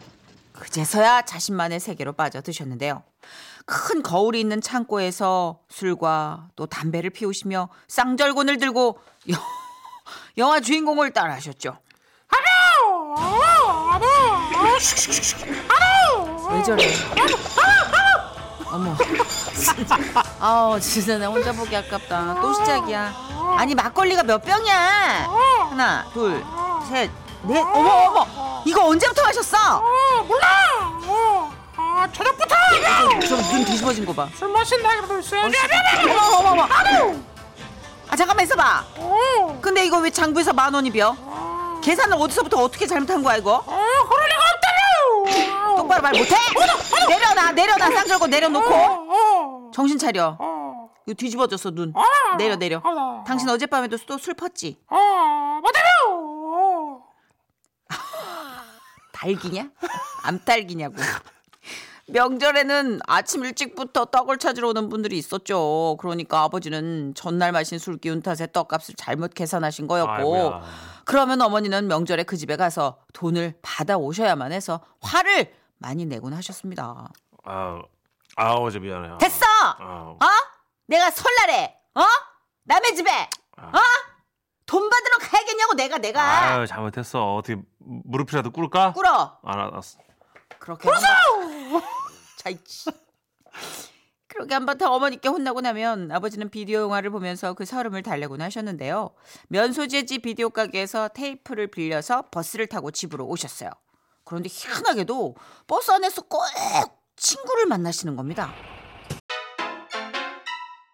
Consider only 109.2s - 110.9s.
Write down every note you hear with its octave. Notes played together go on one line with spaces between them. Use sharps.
A4 B4 D#5 F#5
B1 G#3 E4 F4 A5
A3 C4 F5 F6 A6 C#7
C4 C#4 F4 F#4 C5
A#5 B5 E6 A#6